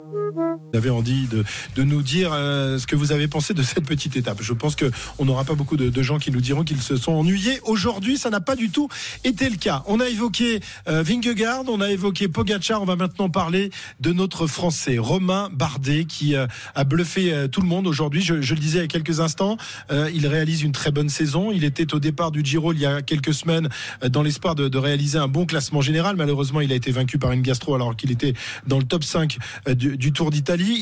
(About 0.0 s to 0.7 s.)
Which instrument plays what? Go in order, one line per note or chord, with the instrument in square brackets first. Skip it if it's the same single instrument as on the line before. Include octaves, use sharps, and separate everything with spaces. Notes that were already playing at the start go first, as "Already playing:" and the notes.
Already playing: [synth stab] D#3
[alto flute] G#4
E4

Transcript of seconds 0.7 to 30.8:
avez envie de, de nous dire euh, ce que vous avez pensé de cette petite étape. Je pense qu'on n'aura pas beaucoup de, gens qui nous diront qu'ils se sont ennuyés. Aujourd'hui, ça n'a pas du tout été le cas. On a évoqué euh, Vingegaard, on a évoqué Pogacar. On va maintenant parler de notre Français, Romain Bardet, qui a bluffé tout le monde aujourd'hui. Je, le disais il y a quelques instants, il réalise une très bonne saison. Il était au départ du Giro il y a quelques semaines euh, dans l'espoir de, de réaliser un bon classement général. Malheureusement, il a été vaincu par une gastro alors qu'il était dans le top 5 euh, du, du Tour d'Italie.